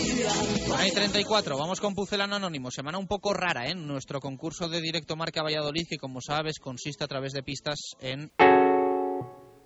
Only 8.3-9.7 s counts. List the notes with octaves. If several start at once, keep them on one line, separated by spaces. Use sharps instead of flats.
C#4 F#4 G#4 A4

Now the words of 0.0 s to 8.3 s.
Hay 34, vamos con Pucelano Anónimo. Semana un poco rara, ¿eh? Nuestro concurso de directo Marca Valladolid, que como sabes consiste a través de pistas en